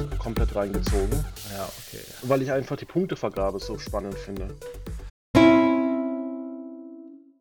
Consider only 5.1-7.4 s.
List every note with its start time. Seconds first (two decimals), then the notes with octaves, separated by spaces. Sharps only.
5.35 C4 C#4 E4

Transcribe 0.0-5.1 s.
komplett reingezogen. Ja, okay. Weil ich einfach die Punktevergabe so spannend finde.